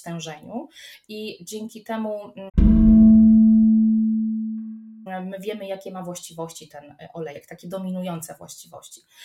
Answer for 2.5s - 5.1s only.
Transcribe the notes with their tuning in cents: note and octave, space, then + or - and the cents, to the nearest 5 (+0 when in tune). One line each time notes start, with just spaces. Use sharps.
A3 +0 E4 -40